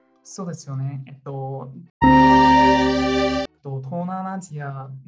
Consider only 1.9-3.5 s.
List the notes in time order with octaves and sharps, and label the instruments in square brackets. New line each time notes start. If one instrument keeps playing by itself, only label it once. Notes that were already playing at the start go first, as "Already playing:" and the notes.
[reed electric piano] D2 C4 [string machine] G4 D5 [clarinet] A#5